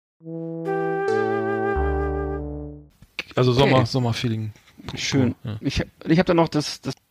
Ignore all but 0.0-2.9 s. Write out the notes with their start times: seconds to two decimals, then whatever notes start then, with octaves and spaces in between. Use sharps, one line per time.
0.23 E3
0.65 G4
1.08 A2 A4
1.76 C#2 D3